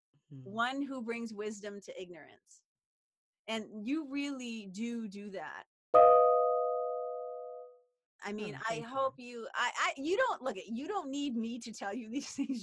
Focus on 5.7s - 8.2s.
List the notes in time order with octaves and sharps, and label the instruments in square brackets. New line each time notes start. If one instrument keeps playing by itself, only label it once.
[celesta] B4 D#5 F5 D#6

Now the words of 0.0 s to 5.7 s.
Mhm. one who brings wisdom to ignorance. And you really do do that.